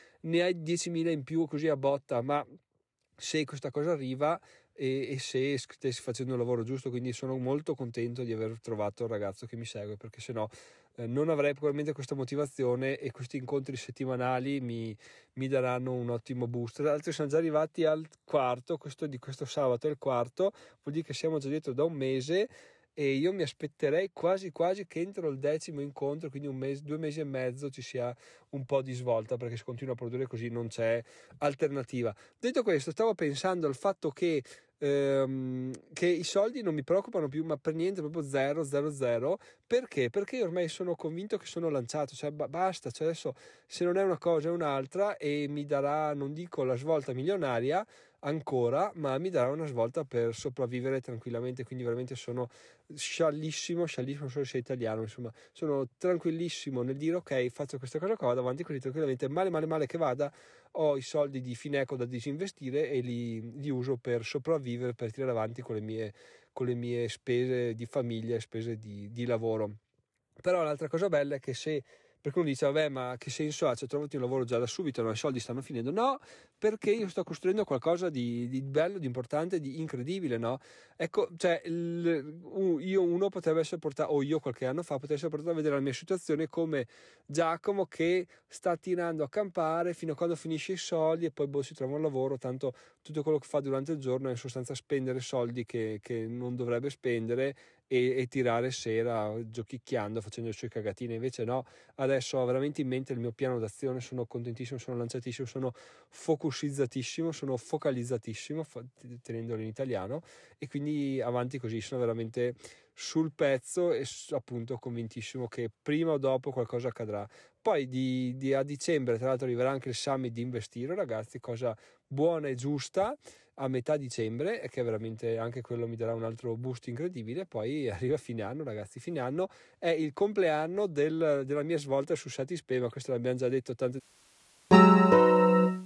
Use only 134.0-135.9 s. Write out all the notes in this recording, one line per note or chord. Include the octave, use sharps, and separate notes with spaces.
F#3 G#3 G4 A#5 E6
D#4 B4 C5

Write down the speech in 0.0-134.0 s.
ne hai 10.000 in più così a botta, ma se questa cosa arriva e, e, se stessi facendo il lavoro giusto, quindi sono molto contento di aver trovato il ragazzo che mi segue perché se no eh, non avrei probabilmente questa motivazione e questi incontri settimanali mi, mi daranno un ottimo boost. Tra l'altro siamo già arrivati al quarto, questo di questo sabato è il quarto, vuol dire che siamo già dietro da un mese e io mi aspetterei quasi quasi che entro il decimo incontro, quindi mese, due mesi e mezzo, ci sia un po' di svolta perché se continua a produrre così non c'è alternativa. Detto questo, stavo pensando al fatto che ehm, che i soldi non mi preoccupano più, ma per niente, proprio zero, zero, zero. Perché? Perché ormai sono convinto che sono lanciato, cioè b- basta, cioè adesso se non è una cosa è un'altra e mi darà, non dico la svolta milionaria, ancora, ma mi darà una svolta per sopravvivere tranquillamente. Quindi veramente sono sciallissimo, sciallissimo solo se italiano, insomma, sono tranquillissimo nel dire ok, faccio questa cosa qua, vado avanti così tranquillamente, male male male che vada, ho i soldi di Fineco da disinvestire e li, li uso per sopravvivere, per tirare avanti con le mie, con le mie spese di famiglia e spese di, di lavoro. Però l'altra cosa bella è che se perché uno dice, vabbè, ma che senso ha? Cioè, trovati un lavoro già da subito, no? i soldi stanno finendo. No, perché io sto costruendo qualcosa di, di bello, di importante, di incredibile, no? Ecco, cioè, il, io uno potrebbe essere portato, o io qualche anno fa, potrebbe essere portato a vedere la mia situazione come Giacomo che sta tirando a campare fino a quando finisce i soldi e poi boh, si trova un lavoro, tanto tutto quello che fa durante il giorno è in sostanza spendere soldi che, che non dovrebbe spendere e, e, tirare sera giochicchiando, facendo le sue cagatine. Invece no, adesso ho veramente in mente il mio piano d'azione, sono contentissimo, sono lanciatissimo, sono focusizzatissimo, sono focalizzatissimo, tenendolo in italiano, e quindi avanti così, sono veramente sul pezzo e appunto convintissimo che prima o dopo qualcosa accadrà. Poi di, di a dicembre, tra l'altro, arriverà anche il summit di investire, ragazzi, cosa buona e giusta a metà dicembre e che veramente anche quello mi darà un altro boost incredibile. Poi arriva fine anno, ragazzi. Fine anno è il compleanno del, della mia svolta su Satispay, ma questo l'abbiamo già detto tante,